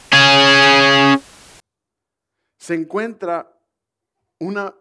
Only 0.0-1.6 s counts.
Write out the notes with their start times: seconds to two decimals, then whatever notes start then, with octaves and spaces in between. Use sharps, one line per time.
0.13 C#4 G#4